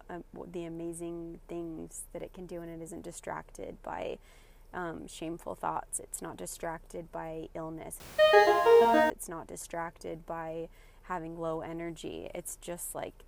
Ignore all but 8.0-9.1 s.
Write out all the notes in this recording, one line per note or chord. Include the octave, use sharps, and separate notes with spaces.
D#5
G#4
F4
A#4
A#3
D#4